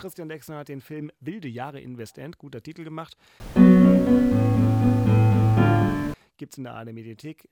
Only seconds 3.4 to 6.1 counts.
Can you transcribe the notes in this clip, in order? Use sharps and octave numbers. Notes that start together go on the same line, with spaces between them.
F#3 B3
B2 C#4
B3
A2
A2
B3
A2
A2
D3 F4
A3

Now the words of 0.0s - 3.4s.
Christian Dexner hat den Film Wilde Jahre in Westend, guter Titel gemacht,